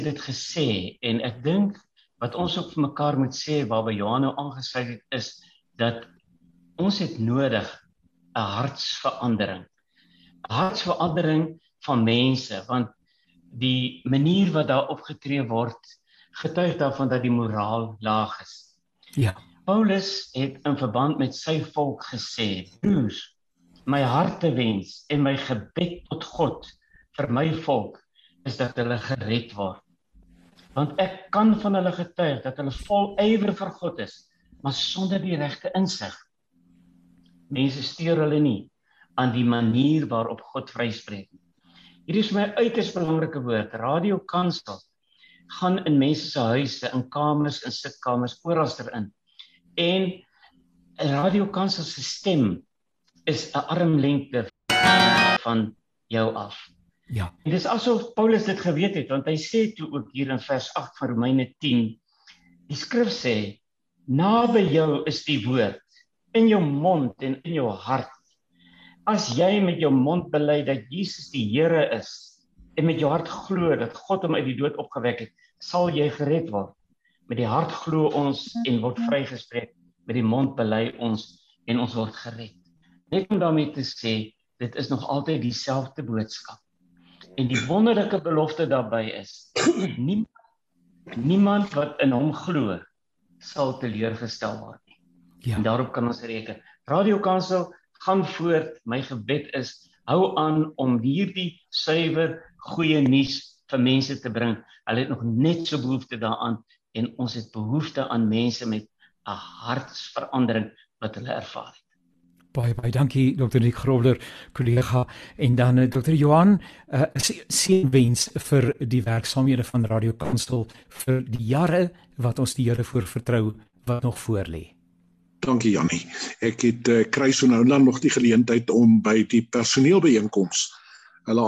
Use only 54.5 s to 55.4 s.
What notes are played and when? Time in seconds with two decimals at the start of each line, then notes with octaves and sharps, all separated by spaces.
54.69 A#2 F#5
54.83 F#3 A#3 G5
55.00 A#2 G5
55.13 F#3 A#3 D#5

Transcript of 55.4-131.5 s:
van jou af. Ja. En dis asof Paulus dit geweet het want hy sê toe ook hier in vers 8 van Romeine 10 die skrif sê naby jou is die woord in jou mond en in jou hart. As jy met jou mond bely dat Jesus die Here is en met jou hart glo dat God hom uit die dood opgewek het, sal jy gered word. Met die hart glo ons en word vrygespreek, met die mond bely ons en ons word gered. Net om daarmee te sê, dit is nog altyd dieselfde boodskap. En die wonderlike belofte daarbey is: niemand niemand wat in hom glo sal teleurgestel word nie. Ja. En daarop kan ons reken. Radio Kansel gaan voort. My gebed is hou aan om hierdie suiwer goeie nuus vir mense te bring. Hulle het nog net so behoefte daaraan en ons het behoefte aan mense met 'n hartsverandering wat hulle ervaar. Baie baie dankie Dr. Nick Grobler, kollega en dan eh, Dr. Johan, uh, seën wens vir die werksaamhede van Radio Kansel vir die jare wat ons die Here voor vertrou wat nog voor lê. Dankie Jannie. Ek het uh, kry so nou dan nog die geleentheid om by die personeelbeeenkoms hulle